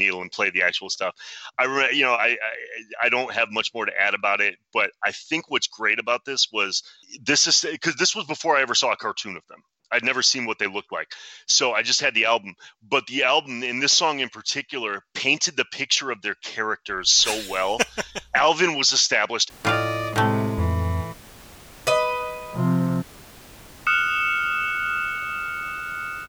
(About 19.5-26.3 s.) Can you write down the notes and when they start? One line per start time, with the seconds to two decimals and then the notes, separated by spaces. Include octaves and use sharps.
19.65 A2 F4 D5 D#5 F5
20.16 A2 C3 G#3 A3
20.58 F2 E3
21.87 B4 D#5
22.55 C3 F3
23.87 D#6 F6 F#6 C#7 E7